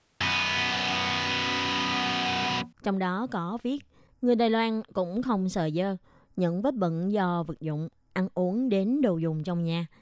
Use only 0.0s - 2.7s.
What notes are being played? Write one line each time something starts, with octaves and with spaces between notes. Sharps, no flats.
F#2 B3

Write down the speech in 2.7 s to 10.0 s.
Trong đó có viết, người Đài Loan cũng không sợ dơ, những vết bẩn do vật dụng, ăn uống đến đồ dùng trong nhà,